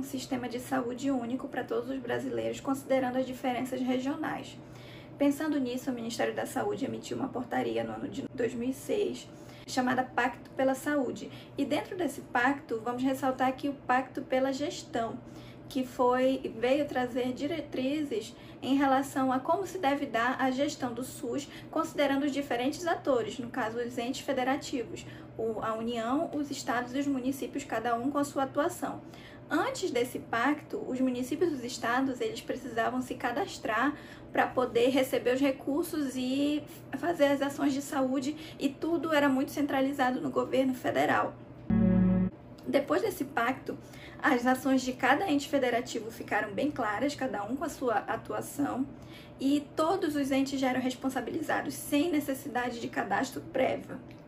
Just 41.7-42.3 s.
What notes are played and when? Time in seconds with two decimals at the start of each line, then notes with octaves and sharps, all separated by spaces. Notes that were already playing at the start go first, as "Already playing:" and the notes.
Already playing: A1 A2 F#3